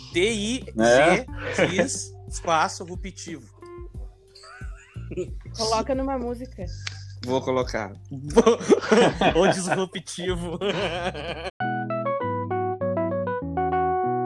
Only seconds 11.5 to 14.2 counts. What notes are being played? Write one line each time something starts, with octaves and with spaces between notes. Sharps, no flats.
B2 G#3 B3 E4 F#5 F#6
E5 E6
C#5 C#6
G#2 F#3 B3 E4 B4 B5
F#4 F#5
G#2 F#3 B3 C#5
E4 E5
C#5
B4
E2 E3 C#4
F#4 F#5
F#4 F#5
B2 B3 E4